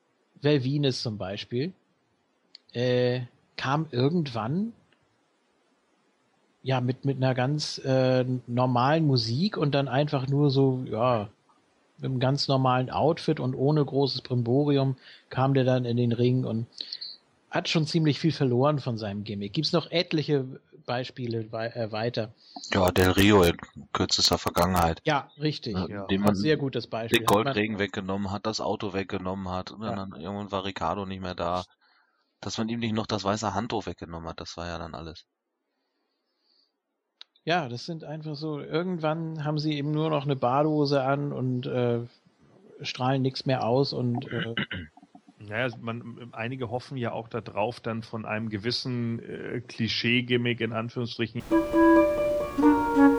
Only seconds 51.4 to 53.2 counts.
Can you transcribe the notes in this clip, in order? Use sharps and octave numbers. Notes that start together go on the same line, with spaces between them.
E4 D5
E4 D5
D5
D5
C#5
C#4
D4 A#4
C#4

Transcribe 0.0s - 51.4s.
Velvines zum Beispiel äh, kam irgendwann ja mit mit einer ganz äh, normalen Musik und dann einfach nur so ja mit einem ganz normalen Outfit und ohne großes Brimborium kam der dann in den Ring und hat schon ziemlich viel verloren von seinem Gimmick. Gibt's noch etliche Beispiele wei äh, weiter? Ja, Del Rio in kürzester Vergangenheit. Ja, richtig. Ja, Ja. dem man Sehr gutes Beispiel. den Goldregen weggenommen hat, das Auto weggenommen hat und Ja. dann irgendwann war Ricardo nicht mehr da. Dass man ihm nicht noch das weiße Handtuch weggenommen hat, das war ja dann alles. Ja, das sind einfach so, irgendwann haben sie eben nur noch eine Badehose an und äh, strahlen nichts mehr aus und äh, Naja, man, einige hoffen ja auch darauf, dann von einem gewissen äh, Klischee-Gimmick in Anführungsstrichen.